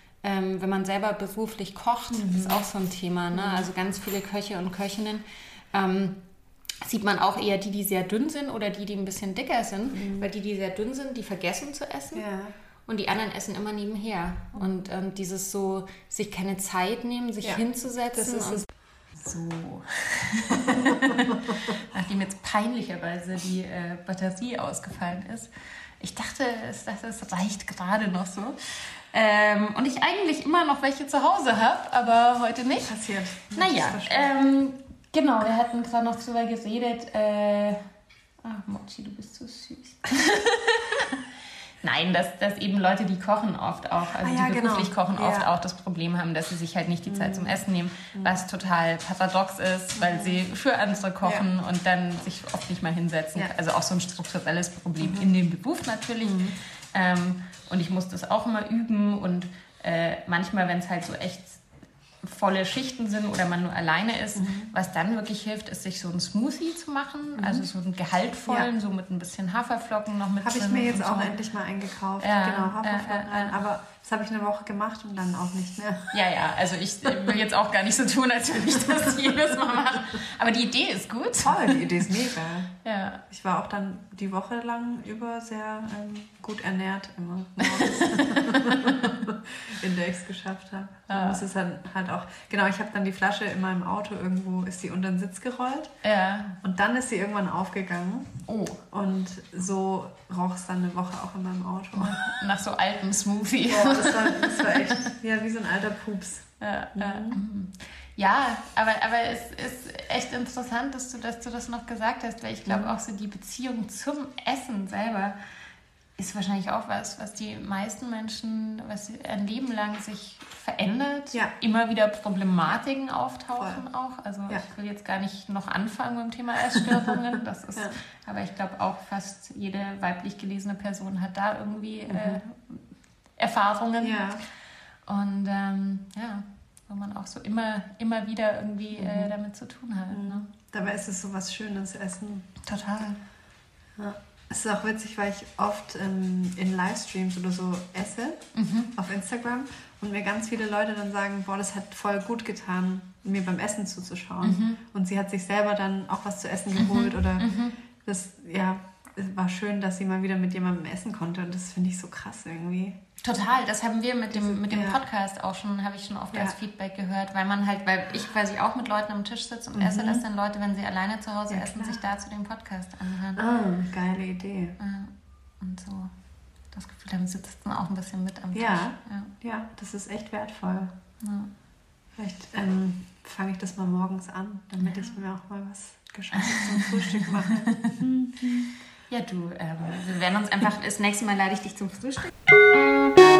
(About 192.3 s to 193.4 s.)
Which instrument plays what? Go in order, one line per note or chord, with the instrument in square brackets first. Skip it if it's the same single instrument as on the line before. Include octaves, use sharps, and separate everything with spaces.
[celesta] G#4 C7 [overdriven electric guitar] F#5
[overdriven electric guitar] C#4
[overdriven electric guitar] D#3 [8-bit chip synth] F#4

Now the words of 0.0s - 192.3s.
ähm, wenn man selber beruflich kocht, Mhm. ist auch so ein Thema. Ne? Also ganz viele Köche und Köchinnen. Ähm, sieht man auch eher die, die sehr dünn sind oder die, die ein bisschen dicker sind. Weil die, die sehr dünn sind, die vergessen zu essen. Mhm. Ja. Und die anderen essen immer nebenher. Und ähm, dieses so, sich keine Zeit nehmen, sich Ja, hinzusetzen. das ist und es. So. Nachdem jetzt peinlicherweise die äh, Batterie ausgefallen ist. Ich dachte, es, dachte, es reicht gerade noch so. Ähm, und ich eigentlich immer noch welche zu Hause habe, aber heute nicht. Passiert. Naja, ähm, genau, wir hatten gerade noch drüber geredet. Äh, ach, Mochi, du bist so süß. Nein, dass, dass eben Leute, die kochen oft auch, also Ah ja, die beruflich genau. kochen, Ja. Mhm. oft auch das Problem haben, dass sie sich halt nicht die Zeit zum Essen nehmen, was total paradox ist, weil sie für andere kochen und dann sich oft nicht mal hinsetzen. Ja. Also auch so ein strukturelles Problem in dem Beruf natürlich. Ähm, und ich muss das auch immer üben und äh, manchmal, wenn es halt so echt volle Schichten sind oder man nur alleine ist, Mhm. was dann wirklich hilft, ist sich so ein Smoothie zu machen, also so einen gehaltvollen, Ja. so mit ein bisschen Haferflocken noch mit Habe ich mir jetzt und auch so. endlich mal eingekauft. Ja, genau, Haferflocken äh, äh, rein. Aber das habe ich eine Woche gemacht und dann auch nicht mehr. Ja, ja, also ich will jetzt auch gar nicht so tun, als würde ich das jedes Mal machen. Aber die Idee ist gut. Toll, die Idee ist mega. Ja. Ich war auch dann die Woche lang über sehr ähm, gut ernährt immer. morgens. in der ich es geschafft habe. Man muss es dann halt auch. Genau, ich habe dann die Flasche in meinem Auto irgendwo, ist sie unter den Sitz gerollt Ja. und dann ist sie irgendwann aufgegangen. Oh, Und so roch es dann eine Woche auch in meinem Auto. nach so altem Smoothie. Boah, das war, das war echt ja, wie so ein alter Pups. Ja, ja. Ja aber, aber es ist echt interessant, dass du, dass du das noch gesagt hast, weil ich glaube auch so die Beziehung zum Essen selber ist wahrscheinlich auch was, was die meisten Menschen, was sie ein Leben lang sich verändert, Ja. immer wieder Problematiken auftauchen Voll. auch. Also Ja. ich will jetzt gar nicht noch anfangen beim Thema Essstörungen. Das ist, Ja. aber ich glaube auch fast jede weiblich gelesene Person hat da irgendwie äh, Erfahrungen. Ja. Und ähm, ja, wo man auch so immer, immer wieder irgendwie äh, damit zu tun hat. Ne? Dabei ist es so was Schönes, Essen. Total. Ja. Es ist auch witzig, weil ich oft ähm, in Livestreams oder so esse auf Instagram und mir ganz viele Leute dann sagen, boah, das hat voll gut getan, mir beim Essen zuzuschauen. Und sie hat sich selber dann auch was zu essen geholt oder das, ja, es war schön, dass sie mal wieder mit jemandem essen konnte und das finde ich so krass irgendwie. Total, das haben wir mit dem, mit dem Ja. Podcast auch schon, habe ich schon oft Ja. als Feedback gehört, weil man halt, weil ich quasi auch mit Leuten am Tisch sitze und esse, dass dann Leute, wenn sie alleine zu Hause Mhm. Ja, essen, klar. sich dazu den Podcast anhören. Ah, geile Idee. Und so das Gefühl haben, sie sitzen auch ein bisschen mit am Tisch. Ja. Ja. Das ist echt wertvoll. Vielleicht ähm, fange ich das mal morgens an, damit ich mir auch mal was Gescheites zum Frühstück mache. Ja, du, ähm, wir werden uns einfach, das nächste Mal lade ich dich zum Frühstück